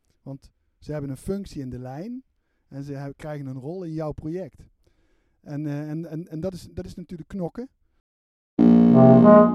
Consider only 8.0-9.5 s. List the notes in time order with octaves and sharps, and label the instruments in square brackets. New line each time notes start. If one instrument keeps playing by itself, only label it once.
[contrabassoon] A#1
[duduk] C3
G#3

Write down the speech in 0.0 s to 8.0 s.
Want ze hebben een functie in de lijn en ze krijgen een rol in jouw project. En, uh, en, en, en dat, is, dat is natuurlijk knokken.